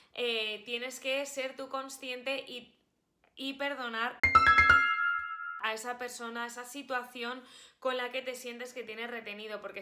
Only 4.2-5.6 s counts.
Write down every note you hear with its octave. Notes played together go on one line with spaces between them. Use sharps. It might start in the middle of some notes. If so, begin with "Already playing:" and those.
C7
E6
G#6
C7
F6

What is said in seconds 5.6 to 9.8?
a esa persona, a esa situación con la que te sientes que tienes retenido, porque